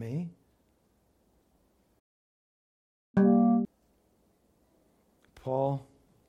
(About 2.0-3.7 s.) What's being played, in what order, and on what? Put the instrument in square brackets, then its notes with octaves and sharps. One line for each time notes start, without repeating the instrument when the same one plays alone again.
[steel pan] G3 [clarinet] A#3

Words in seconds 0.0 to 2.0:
me.